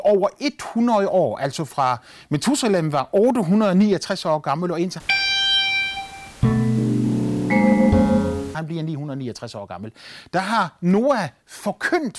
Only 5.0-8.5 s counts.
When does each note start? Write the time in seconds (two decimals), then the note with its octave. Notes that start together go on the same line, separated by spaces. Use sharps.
5.10 G5
6.43 B2 A3
6.77 G1
7.04 D1
7.50 G#3 A#3 C5
7.92 F2 C#3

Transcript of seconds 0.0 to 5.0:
over 100 år, altså fra Methusalem var 869 år gammel, og indtil